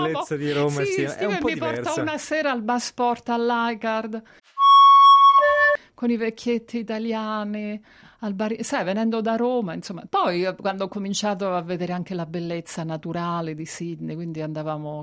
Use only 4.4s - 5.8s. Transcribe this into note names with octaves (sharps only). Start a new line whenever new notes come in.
C#6
D5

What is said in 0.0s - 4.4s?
bellezza di Roma, sì, sì è un po' mi diversa. porta una sera al Basport all'Igard